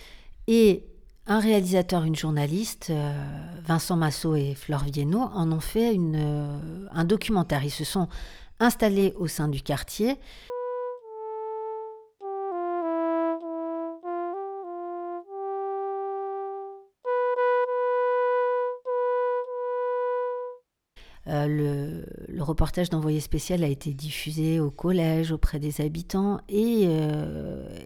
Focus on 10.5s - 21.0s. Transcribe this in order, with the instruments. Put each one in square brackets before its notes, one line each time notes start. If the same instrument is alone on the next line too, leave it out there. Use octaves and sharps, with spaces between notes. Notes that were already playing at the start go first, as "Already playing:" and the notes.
Already playing: [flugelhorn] B4
A4
G4
F4
E4
E4
F4
G4
F4
G4
B4
B4
B4
B4
B4